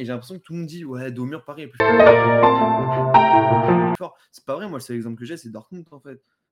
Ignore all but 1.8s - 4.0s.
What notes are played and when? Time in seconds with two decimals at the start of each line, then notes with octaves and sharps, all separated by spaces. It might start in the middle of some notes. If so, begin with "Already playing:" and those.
Already playing: A2 A4 C5
1.89 A#3
1.99 D#5
2.06 A#2 A#4 D5
2.24 A#2
2.42 C4 A5 C6
2.61 A3
2.78 C3
2.96 C3
3.14 A3 G5 A#5
3.33 A2
3.50 A#2
3.68 F3